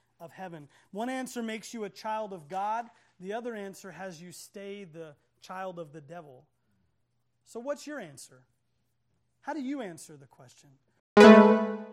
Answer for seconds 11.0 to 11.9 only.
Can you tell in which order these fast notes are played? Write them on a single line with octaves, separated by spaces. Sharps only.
G#3 B4 A3